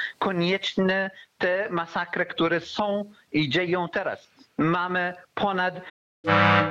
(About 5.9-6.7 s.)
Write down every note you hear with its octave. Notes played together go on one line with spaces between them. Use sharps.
G#2 E3 G3